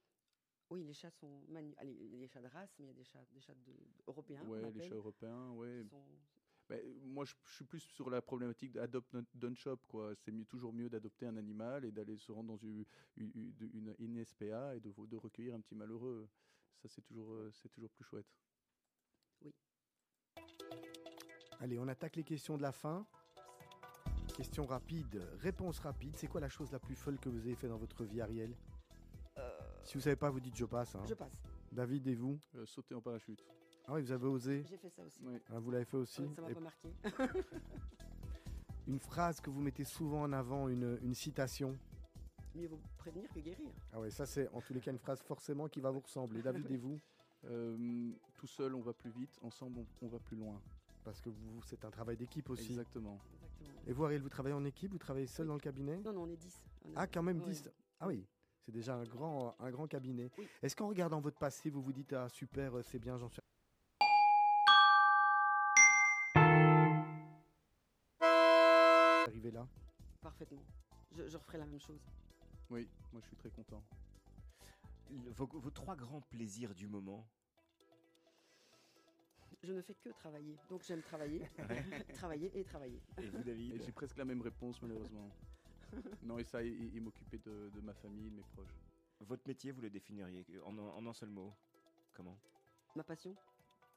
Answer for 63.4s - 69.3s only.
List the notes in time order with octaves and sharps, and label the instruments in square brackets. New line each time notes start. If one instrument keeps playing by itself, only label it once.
[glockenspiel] G#5
D6 G6
C7
[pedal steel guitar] D#3 F4 A4
[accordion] E4 B4 E5 C6